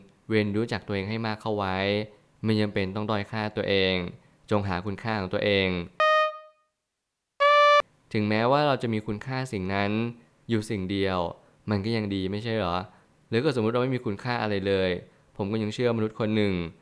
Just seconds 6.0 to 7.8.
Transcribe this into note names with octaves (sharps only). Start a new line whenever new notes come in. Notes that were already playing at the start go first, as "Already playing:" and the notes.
Already playing: D#5
D5